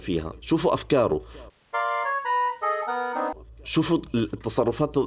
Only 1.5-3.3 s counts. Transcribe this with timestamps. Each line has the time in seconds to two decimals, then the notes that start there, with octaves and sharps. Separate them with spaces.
1.74 A#4 D5 F5 C6
2.05 C#5
2.25 B4 A#5 B5
2.62 G#4 A4 D#5
2.87 B3 A#4 F#5
3.15 B3 C4 D4 D#4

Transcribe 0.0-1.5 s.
فيها شوفوا أفكاره